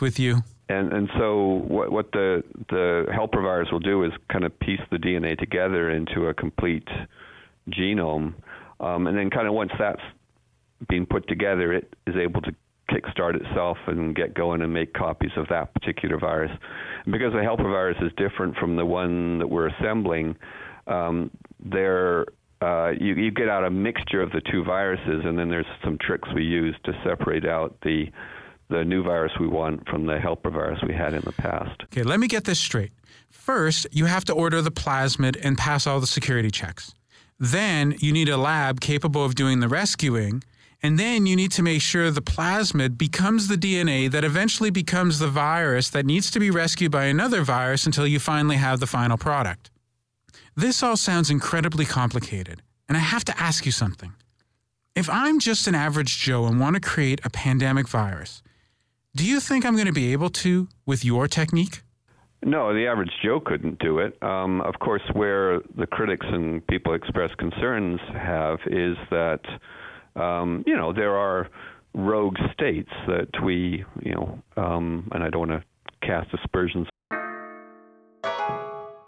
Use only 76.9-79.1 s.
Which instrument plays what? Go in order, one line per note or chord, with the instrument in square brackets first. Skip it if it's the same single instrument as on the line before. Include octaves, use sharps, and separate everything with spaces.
[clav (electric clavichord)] A3 D#4 F4
[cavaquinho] A#4 B4 C#5 [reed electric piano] E5 C#6 D6
[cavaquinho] G#4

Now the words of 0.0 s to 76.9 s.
with you. And and so what what the the helper virus will do is kind of piece the DNA together into a complete genome, um, and then kind of once that's being put together, it is able to kickstart itself and get going and make copies of that particular virus. And because the helper virus is different from the one that we're assembling, um, there uh, you, you get out a mixture of the two viruses, and then there's some tricks we use to separate out the the new virus we want from the helper virus we had in the past. Okay, let me get this straight. First, you have to order the plasmid and pass all the security checks. Then, you need a lab capable of doing the rescuing. And then you need to make sure the plasmid becomes the DNA that eventually becomes the virus that needs to be rescued by another virus until you finally have the final product. This all sounds incredibly complicated, and I have to ask you something. If I'm just an average Joe and want to create a pandemic virus, do you think I'm going to be able to with your technique? No, the average Joe couldn't do it. Um, of course, where the critics and people express concerns have is that um, you know there are rogue states that we you know, um, and I don't want to cast aspersions